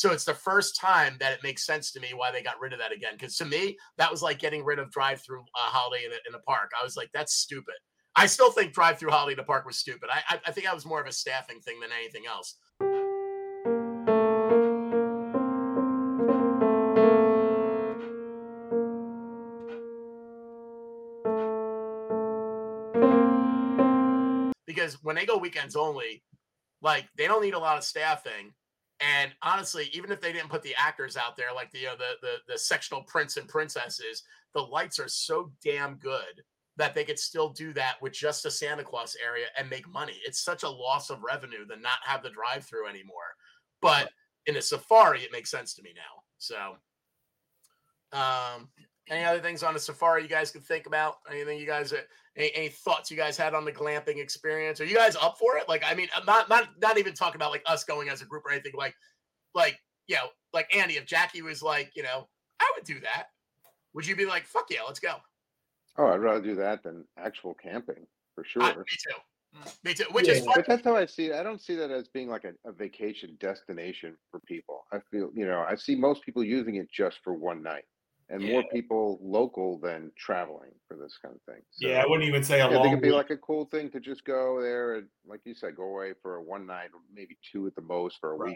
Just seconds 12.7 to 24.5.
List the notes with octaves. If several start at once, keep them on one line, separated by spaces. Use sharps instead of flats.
G4
A#3
A3
A#3
A#3
C4
C4
A#3
C4
A#3
A3
A3
A#3
A#3
A3
A3
A#3
C4
A#3
C4